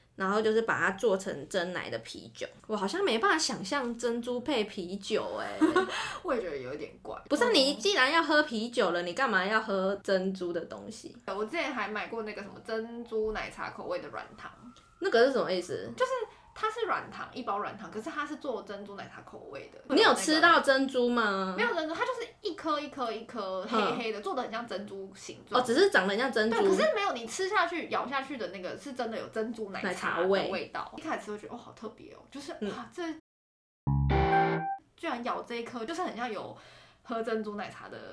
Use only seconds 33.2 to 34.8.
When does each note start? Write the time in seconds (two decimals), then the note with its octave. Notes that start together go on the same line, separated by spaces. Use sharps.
33.87 C#2
34.11 E3 G4
34.32 G5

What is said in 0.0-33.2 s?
然后就是把它做成真奶的啤酒，我好像没办法想象珍珠配啤酒哎、我也觉得有一点怪。不是你既然要喝啤酒了，你干嘛要喝珍珠的东西？嗯我之前还买过那个什么珍珠奶茶口味的软糖，那个是什么意思？它是软糖，一包软糖，可是它是做珍珠奶茶口味的。你有吃到珍珠吗？没有珍珠，它就是一颗一颗一颗黑黑的，做的很像珍珠形状。哦，只是长得很像珍珠对，。可是没有你吃下去咬下去的那个是真的有珍珠奶奶茶味味道。一开始吃会觉得哦好特别哦，就是、嗯哇这